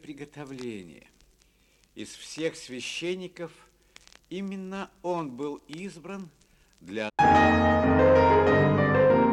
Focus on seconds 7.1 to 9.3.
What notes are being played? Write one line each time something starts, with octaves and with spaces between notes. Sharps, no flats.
F1 D#2 D#3 G#5
D#5
F1 F2 D#3
C5
A#4
G#4
G#1 G2 D3 D#5
D5
C5
C3 F3 A#3 A#4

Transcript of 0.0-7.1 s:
приготовления. Из всех священников именно он был избран для